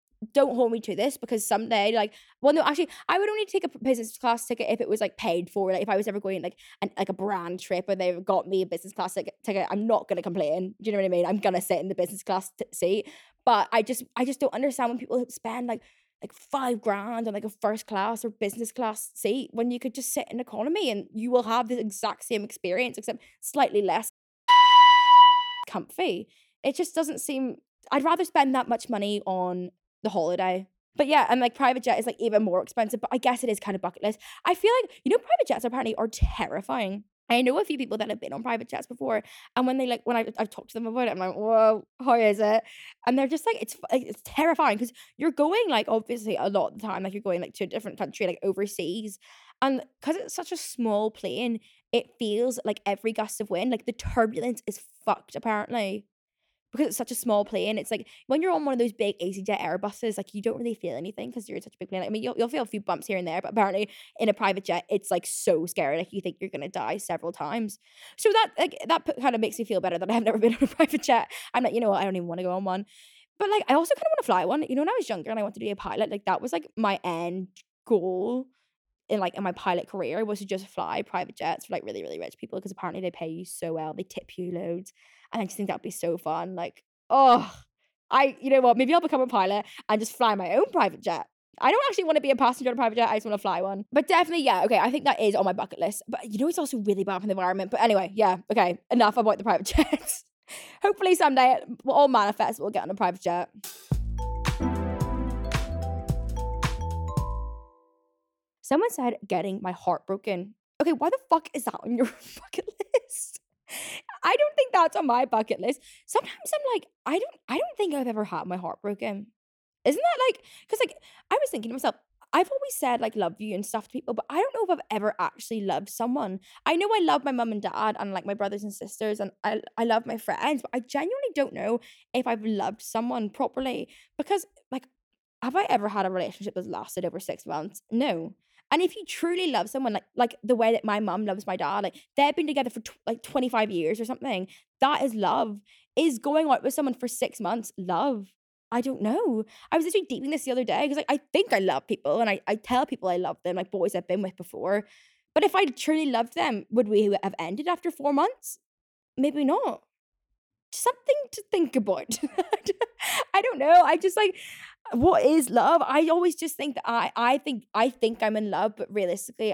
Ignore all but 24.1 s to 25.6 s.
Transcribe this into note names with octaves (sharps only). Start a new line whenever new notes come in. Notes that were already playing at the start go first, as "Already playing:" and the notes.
B5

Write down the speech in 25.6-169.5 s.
comfy. It just doesn't seem I'd rather spend that much money on the holiday. But yeah, and like private jet is like even more expensive, but I guess it is kind of bucket list. I feel like, you know, private jets apparently are terrifying. I know a few people that have been on private jets before, and when they like when I I've talked to them about it, I'm like, whoa, how is it? And they're just like, it's it's terrifying because you're going like obviously a lot of the time, like you're going like to a different country, like overseas, and because it's such a small plane, it feels like every gust of wind, like the turbulence is fucked apparently because it's such a small plane, it's like when you're on one of those big EasyJet Airbuses, like you don't really feel anything because you're in such a big plane. Like, I mean, you'll, you'll feel a few bumps here and there, but apparently in a private jet, it's like so scary. Like you think you're gonna die several times. So that like that kind of makes me feel better that I've never been on a private jet. I'm like, you know what? I don't even want to go on one. But like, I also kind of want to fly one. You know, when I was younger and I wanted to be a pilot, like that was like my end goal in like in my pilot career was to just fly private jets for like really really rich people because apparently they pay you so well they tip you loads and I just think that'd be so fun like oh I you know what maybe I'll become a pilot and just fly my own private jet I don't actually want to be a passenger on a private jet. I just want to fly one. But definitely, yeah, okay. I think that is on my bucket list. But you know, it's also really bad for the environment. But anyway, yeah, okay. Enough about the private jets. Hopefully, someday we'll all manifest. We'll get on a private jet. Someone said getting my heart broken. Okay, why the fuck is that on your bucket list? I don't think that's on my bucket list. Sometimes I'm like, I don't I don't think I've ever had my heart broken. Isn't that like because like I was thinking to myself, I've always said like love you and stuff to people, but I don't know if I've ever actually loved someone. I know I love my mum and dad and like my brothers and sisters and I I love my friends, but I genuinely don't know if I've loved someone properly because like have I ever had a relationship that's lasted over six months? No. And if you truly love someone like like the way that my mom loves my dad, like they've been together for tw- like 25 years or something, that is love. Is going out with someone for 6 months love? I don't know. I was actually deeping this the other day because like I think I love people and I, I tell people I love them, like boys I've been with before. But if I truly loved them, would we have ended after four months? Maybe not. Something to think about. I don't know. I just like what is love? I always just think that I I think I think I'm in love, but realistically,